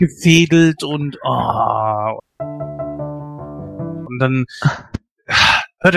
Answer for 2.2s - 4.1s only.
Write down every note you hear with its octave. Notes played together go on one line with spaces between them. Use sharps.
D3 E5
D2 E5
D2 E5
D3 D5
D3
D2
G1
E3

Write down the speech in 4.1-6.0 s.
und dann, hört